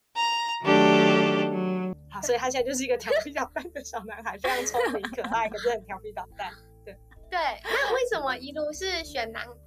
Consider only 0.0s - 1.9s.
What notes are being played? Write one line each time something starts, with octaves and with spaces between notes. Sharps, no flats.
A#5
D#3 F#3 A3 D4 G4 A4
F#3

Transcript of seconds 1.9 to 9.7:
好，所以他现在就是一个调皮捣蛋的小男孩，非常聪明可爱，可是很调皮捣蛋。对对，那为什么一路是选男？